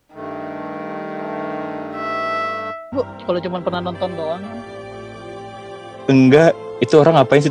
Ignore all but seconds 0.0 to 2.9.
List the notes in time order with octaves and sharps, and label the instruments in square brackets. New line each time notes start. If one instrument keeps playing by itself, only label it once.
[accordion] G2 A3 [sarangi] D#3
[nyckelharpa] E5